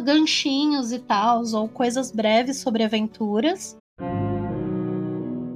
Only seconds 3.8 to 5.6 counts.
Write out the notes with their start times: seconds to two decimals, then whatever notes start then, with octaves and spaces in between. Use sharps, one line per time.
3.99 G#1 F#2 F3
4.48 B2 D#3 F#3
5.19 E2